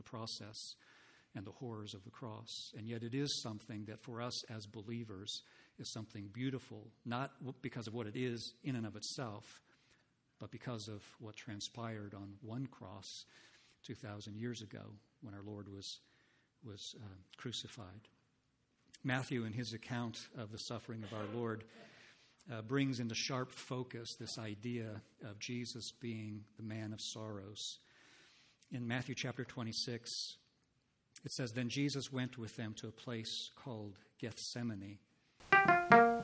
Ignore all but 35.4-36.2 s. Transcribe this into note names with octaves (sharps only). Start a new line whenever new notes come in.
G4
F4
A#3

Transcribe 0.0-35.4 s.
the process and the horrors of the cross. And yet, it is something that for us as believers is something beautiful, not because of what it is in and of itself, but because of what transpired on one cross 2,000 years ago when our Lord was, was uh, crucified. Matthew, in his account of the suffering of our Lord, uh, brings into sharp focus this idea of Jesus being the man of sorrows. In Matthew chapter 26, it says, Then Jesus went with them to a place called Gethsemane.